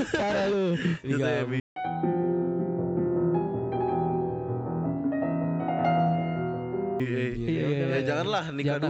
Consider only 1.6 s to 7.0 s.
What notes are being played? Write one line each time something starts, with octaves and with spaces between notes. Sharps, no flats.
F#5
E2 G5
F3
C3
C3
F3
F1
F3
E2
G3 G#5
E1
B2 G5
G#5
E2 G5
B2
E1
E1
E2
C#3 E5
C#3
D#5
E2 E5
E2
E2 F#5
F5
E2 E5
F5
E3
E2
B2
B2
G3